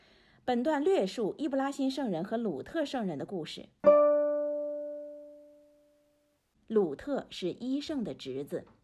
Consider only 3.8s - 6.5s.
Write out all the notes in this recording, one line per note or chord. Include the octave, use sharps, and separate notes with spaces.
D4 D5